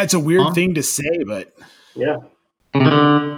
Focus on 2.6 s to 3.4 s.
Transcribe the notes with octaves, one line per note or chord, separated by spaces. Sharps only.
C#3
C3
D#3
D3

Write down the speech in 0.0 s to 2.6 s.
it's a weird Huh? thing to say, but Yeah,